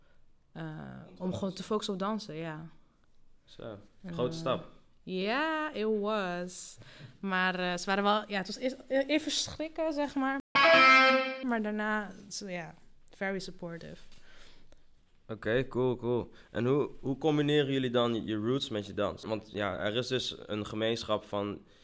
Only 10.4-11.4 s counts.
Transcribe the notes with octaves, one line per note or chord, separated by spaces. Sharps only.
C#4
E4
C4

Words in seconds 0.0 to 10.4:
Eh, om gewoon te focussen op dansen, ja. Zo, grote eh, stap. Ja, it was. Maar eh, ze waren wel, ja, het was eerst even schrikken, zeg maar.